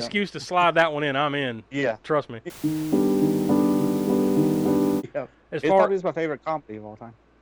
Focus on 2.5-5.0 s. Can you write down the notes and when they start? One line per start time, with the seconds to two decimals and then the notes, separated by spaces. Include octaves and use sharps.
2.63 D#3
2.92 G3 B3 D4
3.21 D#3
3.49 G3 B3 D4
3.79 D#3
4.07 G3 B3 D4
4.36 D#3
4.64 G3 B3 D4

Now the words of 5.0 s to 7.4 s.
Yeah. As It far probably is my favorite comedy of all time,